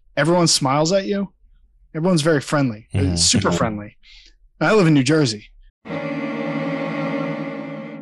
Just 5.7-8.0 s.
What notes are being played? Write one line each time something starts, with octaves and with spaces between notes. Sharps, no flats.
D#3 E3 A3 A#3 C#4 D4